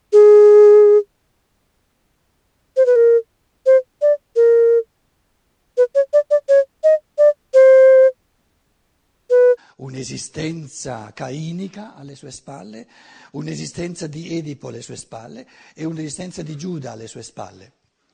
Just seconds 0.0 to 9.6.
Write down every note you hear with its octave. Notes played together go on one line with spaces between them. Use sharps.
G#4
C5
B4
A#4
C5
D5
A#4
B4
C#5
D5
D5
C#5
D#5
D5
C5
B4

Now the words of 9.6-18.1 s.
un'esistenza cainica alle sue spalle, un'esistenza di Edipo alle sue spalle e un'esistenza di Giuda alle sue spalle.